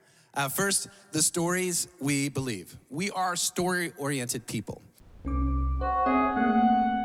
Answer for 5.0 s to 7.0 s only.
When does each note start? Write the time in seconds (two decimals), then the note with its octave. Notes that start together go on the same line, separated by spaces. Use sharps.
5.25 C2 C#4 D6
5.81 F#4 C5
6.06 C4 G#4 C#5 E5
6.36 A3 A#3 C4 F#5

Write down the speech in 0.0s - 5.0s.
Uh, first, the stories we believe. We are story oriented people.